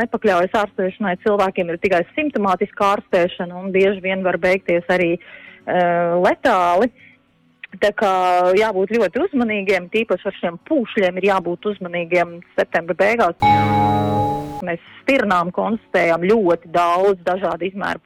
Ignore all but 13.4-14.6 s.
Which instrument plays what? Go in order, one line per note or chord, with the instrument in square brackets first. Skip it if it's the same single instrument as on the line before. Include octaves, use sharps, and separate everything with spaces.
[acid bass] G#2 [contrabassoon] D3 [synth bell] G#5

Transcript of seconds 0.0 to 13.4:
nepakļaujas ārstēšanai. Cilvēkiem ir tikai simptomātiska ārstēšana un bieži vien var beigties arī uh, letāli. Tā kā jābūt ļoti uzmanīgiem, tīpaši ar šiem pūšļiem ir jābūt uzmanīgiem. Septembra beigās